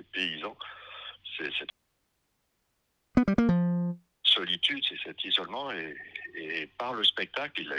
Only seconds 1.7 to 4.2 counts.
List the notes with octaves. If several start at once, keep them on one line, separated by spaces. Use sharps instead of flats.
B3
G3
A#3
F3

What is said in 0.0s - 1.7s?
paysans. C'est cette